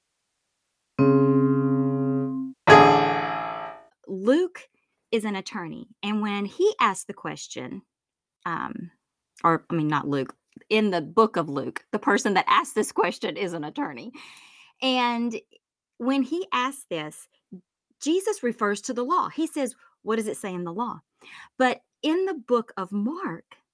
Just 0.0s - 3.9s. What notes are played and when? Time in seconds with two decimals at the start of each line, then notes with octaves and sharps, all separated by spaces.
0.99 C#3 C4
2.67 A1 D3 G#4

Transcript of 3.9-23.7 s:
Luke is an attorney, and when he asked the question, um, or I mean, not Luke, in the book of Luke, the person that asked this question is an attorney. And when he asked this, Jesus refers to the law. He says, What does it say in the law? But in the book of Mark,